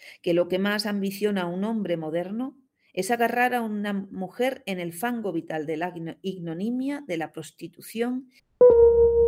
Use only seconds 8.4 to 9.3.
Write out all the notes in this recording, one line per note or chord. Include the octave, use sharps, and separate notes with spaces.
B4
C#2 A#4
C#2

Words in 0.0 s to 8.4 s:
que lo que más ambiciona un hombre moderno es agarrar a una mujer en el fango vital de la ignominia de la prostitución